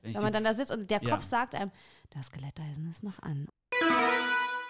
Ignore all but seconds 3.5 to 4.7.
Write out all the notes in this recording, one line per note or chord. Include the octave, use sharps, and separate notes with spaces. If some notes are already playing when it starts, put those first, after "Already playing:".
B4
E4
B3
A#4
B4